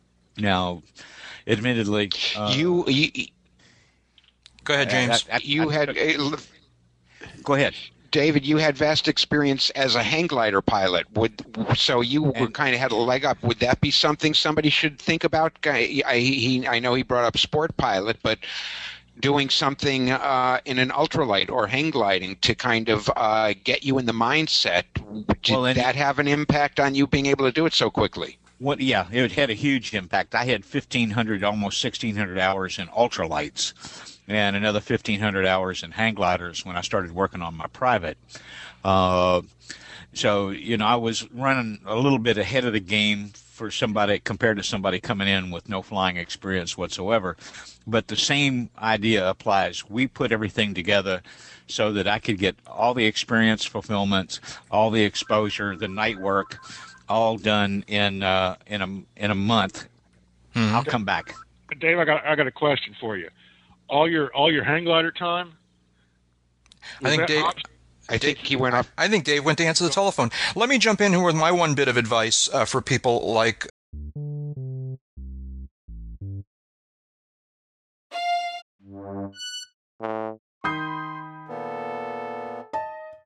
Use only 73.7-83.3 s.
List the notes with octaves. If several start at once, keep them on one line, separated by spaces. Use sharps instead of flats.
D2
D3
C3
C2
A1
G2
F5
G2
F#6
A2
D#3 B5 C6 D#6 G6 C7
A#2 B3 A4
D#5 A5